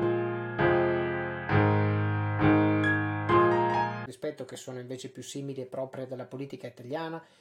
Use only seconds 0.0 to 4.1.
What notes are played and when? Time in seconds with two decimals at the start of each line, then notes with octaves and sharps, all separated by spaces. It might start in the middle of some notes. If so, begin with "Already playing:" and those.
Already playing: A#2 F3 G#3
0.59 F2 C3 F3 G#3
1.49 G#2 D#3 G#3
2.39 G#2 D#3 G#3
2.84 G#6
3.29 A#2 F3 G#3 C6
3.51 A#5
3.70 A#5
3.74 G#5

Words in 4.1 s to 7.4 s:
dispetto, che sono invece più simili e proprie della politica italiana?